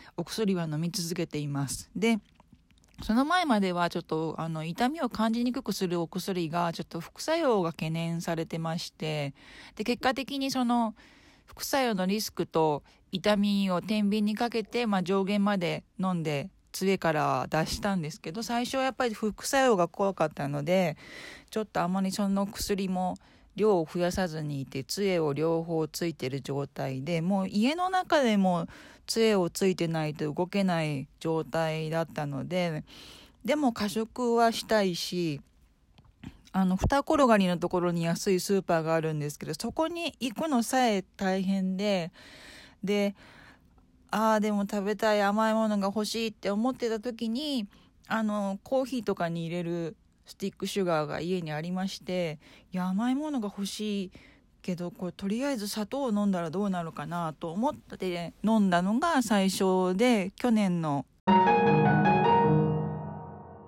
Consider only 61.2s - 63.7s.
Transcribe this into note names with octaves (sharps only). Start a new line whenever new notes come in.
F#3 A#5
A#3 G#5
D#3 G#5
D#3 F#5
F#3 G#5
A#3 A#5
D#3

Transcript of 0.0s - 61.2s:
お薬は飲み続けています。で、その前まではちょっと、あの、痛みを感じにくくするお薬が、ちょっと副作用が懸念されてまして、で、結果的にその、副作用のリスクと痛みを天秤にかけて、まあ、上限まで飲んで、杖から出したんですけど、最初はやっぱり副作用が怖かったので、ちょっとあまりその薬も量を増やさずにいて、杖を両方ついてる状態で、もう家の中でも杖をついてないと動けない状態だったので、でも過食はしたいし、あの、二転がりのところに安いスーパーがあるんですけど、そこに行くのさえ大変で、で、ああ、でも食べたい甘いものが欲しいって思ってた時に、あの、コーヒーとかに入れるスティックシュガーが家にありまして、いや、甘いものが欲しいけど、これとりあえず砂糖を飲んだらどうなるかなと思って飲んだのが最初で、去年の